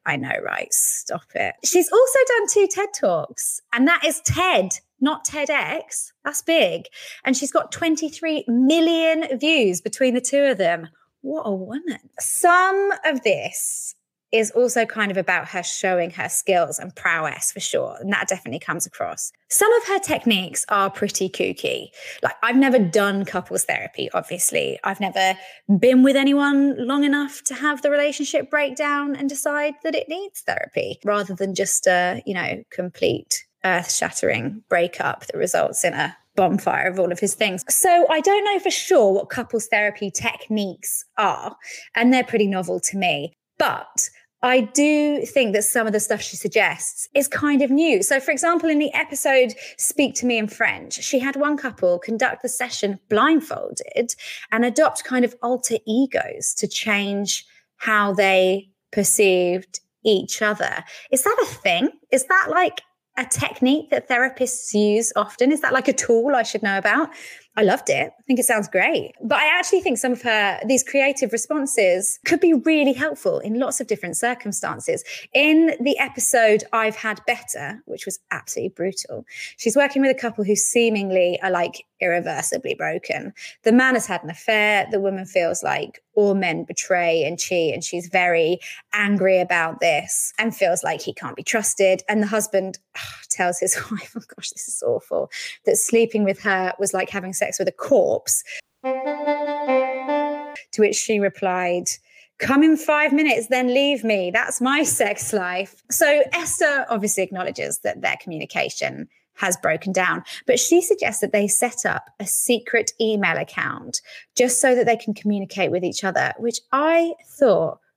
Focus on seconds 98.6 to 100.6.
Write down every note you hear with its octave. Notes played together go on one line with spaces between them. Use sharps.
C4
D4
D4
D4
C4
D4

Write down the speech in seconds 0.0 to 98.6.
I know, right? Stop it. She's also done two TED Talks, and that is TED not TEDx. That's big. And she's got 23 million views between the two of them what a woman. Some of this is also kind of about her showing her skills and prowess for sure. And that definitely comes across. Some of her techniques are pretty kooky. Like, I've never done couples therapy, obviously. I've never been with anyone long enough to have the relationship break down and decide that it needs therapy rather than just a, you know, complete earth shattering breakup that results in a bonfire of all of his things. So I don't know for sure what couples therapy techniques are, and they're pretty novel to me. But I do think that some of the stuff she suggests is kind of new. So, for example, in the episode Speak to Me in French, she had one couple conduct the session blindfolded and adopt kind of alter egos to change how they perceived each other. Is that a thing? Is that like a technique that therapists use often? Is that like a tool I should know about? I loved it. I think it sounds great. But I actually think some of her, these creative responses could be really helpful in lots of different circumstances. In the episode I've Had Better, which was absolutely brutal, she's working with a couple who seemingly are like irreversibly broken. The man has had an affair. The woman feels like all men betray and cheat, and she's very angry about this and feels like he can't be trusted. And the husband ugh, tells his wife, oh gosh, this is awful, that sleeping with her was like having sex sex with a corpse,